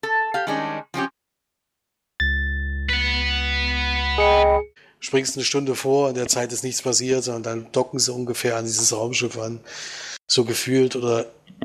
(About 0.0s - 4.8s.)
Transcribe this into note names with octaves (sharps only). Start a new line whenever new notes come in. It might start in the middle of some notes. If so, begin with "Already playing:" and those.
A4
G4 F5
D#3 G3 G#3 C#4 D4
F3 C4 C#4 G4
C#2 A6
B4 F#5
G#4 D#5 G5 B5 C#7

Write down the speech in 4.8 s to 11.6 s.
springst eine Stunde vor, in der Zeit ist nichts passiert, sondern dann docken sie ungefähr an dieses Raumschiff an. So gefühlt oder